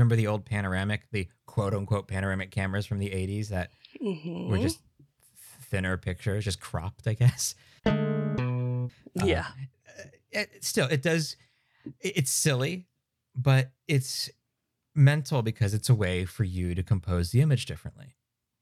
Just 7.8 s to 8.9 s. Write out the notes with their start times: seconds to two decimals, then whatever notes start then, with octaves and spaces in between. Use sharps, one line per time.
7.86 D3 G#3 A3
8.38 B2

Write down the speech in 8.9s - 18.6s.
yeah. It, still, it does, it- it's silly, but it's mental because it's a way for you to compose the image differently.